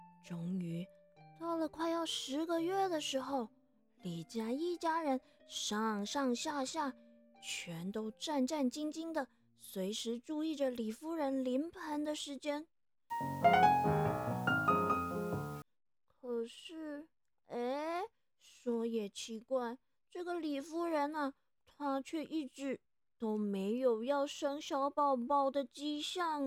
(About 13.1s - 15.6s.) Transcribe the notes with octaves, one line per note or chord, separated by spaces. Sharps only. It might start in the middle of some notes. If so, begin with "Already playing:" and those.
Already playing: A#5
F#1
F#2 F3 G#3 F5
F#5
F1 G#5
D#2 D#3 G#3
B1
B2 F#3
G#1 F6
F#2 F3 G#3 D#6
F2 D#6
F3 G#3
D2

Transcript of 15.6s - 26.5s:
可是，哎，说也奇怪，这个李夫人啊，她却一直都没有要生小宝宝的迹象。